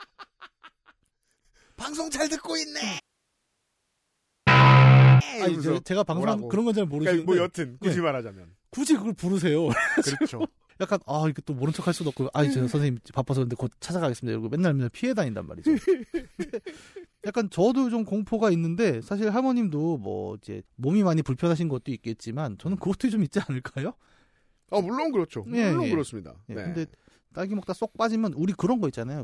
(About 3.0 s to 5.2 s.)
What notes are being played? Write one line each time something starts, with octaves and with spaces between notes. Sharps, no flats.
C2